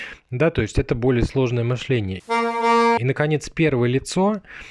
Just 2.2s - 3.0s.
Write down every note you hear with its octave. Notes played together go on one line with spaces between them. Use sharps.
A#3
A#3